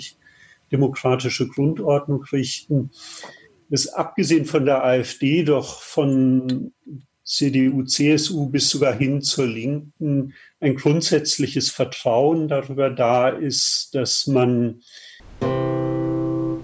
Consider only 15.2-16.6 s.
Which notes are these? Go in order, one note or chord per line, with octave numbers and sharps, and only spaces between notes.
C3 E3